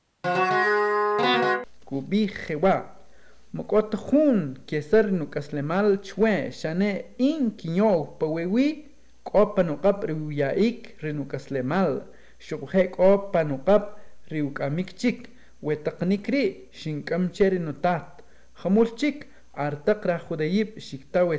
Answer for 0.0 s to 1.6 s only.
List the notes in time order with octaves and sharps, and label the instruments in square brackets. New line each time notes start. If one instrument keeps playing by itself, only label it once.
[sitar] F3
[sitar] F#3 [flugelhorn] F#4
[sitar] G#3
[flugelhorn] G#4
[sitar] A#3
[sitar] B3 [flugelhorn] F#4
[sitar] A#3
G#3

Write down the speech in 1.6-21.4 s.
Kubi Jehová. Mokotajun, Kesar Nukaslemal Chwe, Shane In Kinyo, Pawewi, Kopanukap Riuyaik, Renukaslemal, Shokhe Kopanukap Riukamikchik, Wetaknikri, Shinkam Cherinotat, Hamulchik, Artakra Judayib, Shiktawe